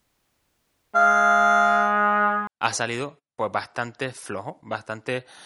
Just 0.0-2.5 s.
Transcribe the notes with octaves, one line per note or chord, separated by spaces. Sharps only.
G#3 F5